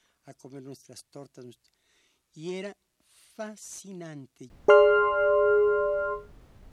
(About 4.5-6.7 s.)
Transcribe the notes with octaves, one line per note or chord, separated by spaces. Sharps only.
G#4 D5 C6 F6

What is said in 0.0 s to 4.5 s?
a comer nuestras tortas. Y era fascinante.